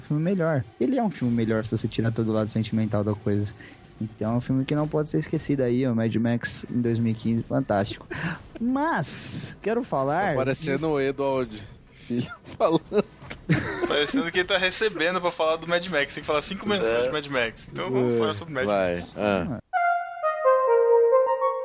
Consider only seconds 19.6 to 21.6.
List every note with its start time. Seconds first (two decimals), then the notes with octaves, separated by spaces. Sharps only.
19.73 F#5
19.77 F5
20.23 D#5
20.44 C5
20.67 A#4
20.89 A#4
21.11 C5
21.26 A#5
21.41 C#6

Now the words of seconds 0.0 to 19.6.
filme melhor. Ele é um filme melhor se você tirar todo o lado sentimental da coisa. Então é um filme que não pode ser esquecido aí, o Mad Max em 2015, fantástico. Mas, quero falar... Tá parecendo o Edward Filho falando. Parecendo que ele tá recebendo pra falar do Mad Max. Tem que falar cinco menções de Mad Max. Então vamos falar sobre Mad Vai. Max. Ah,